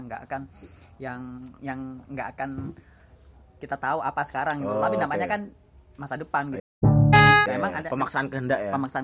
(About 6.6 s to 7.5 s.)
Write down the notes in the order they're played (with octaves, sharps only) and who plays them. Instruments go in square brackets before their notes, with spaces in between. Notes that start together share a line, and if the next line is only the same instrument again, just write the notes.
[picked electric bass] A#1 A2 D3
[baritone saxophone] G#4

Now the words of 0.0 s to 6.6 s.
nggak akan yang yang nggak akan kita tahu apa sekarang gitu Oh, tapi dampaknya oke. kan masa depan gitu